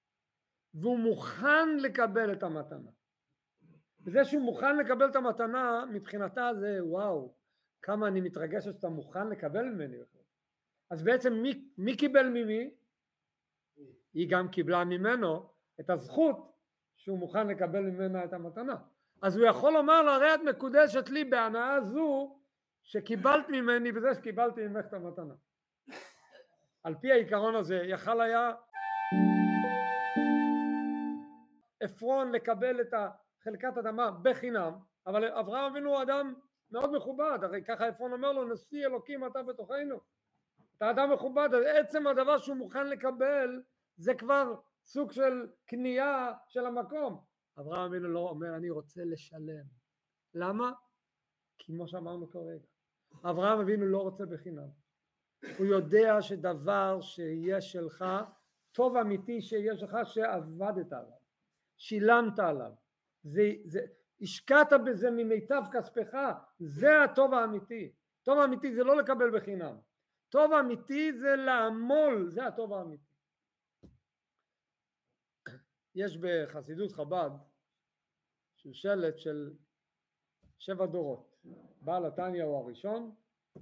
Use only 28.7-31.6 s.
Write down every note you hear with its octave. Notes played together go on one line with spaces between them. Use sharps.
G5 A5
F#3 A3 D4
B4
A#3 D4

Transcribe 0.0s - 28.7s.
והוא מוכן לקבל את המתנה וזה שהוא מוכן לקבל את המתנה מבחינתה זה וואו כמה אני מתרגשת שאתה מוכן לקבל ממני אז בעצם מי, מי קיבל ממי? היא גם קיבלה ממנו את הזכות שהוא מוכן לקבל ממנה את המתנה. אז הוא יכול לומר לה, הרי את מקודשת לי בהנאה זו שקיבלת ממני בזה שקיבלתי ממך את המתנה. על פי העיקרון הזה יכל היה